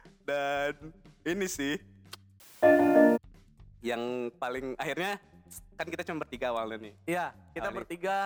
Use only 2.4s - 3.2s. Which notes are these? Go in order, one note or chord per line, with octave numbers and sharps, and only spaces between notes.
D4 F4 D#5
D4 F4
A#3 D4 D#5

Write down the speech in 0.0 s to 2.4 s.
Dan ini sih